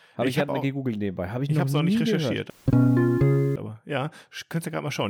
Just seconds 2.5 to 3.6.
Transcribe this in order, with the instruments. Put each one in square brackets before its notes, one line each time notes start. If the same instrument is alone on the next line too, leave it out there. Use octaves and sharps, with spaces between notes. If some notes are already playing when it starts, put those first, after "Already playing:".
[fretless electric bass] C3
[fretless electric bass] B2 [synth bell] C#4
[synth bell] F4
[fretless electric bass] C#3 [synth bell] G#4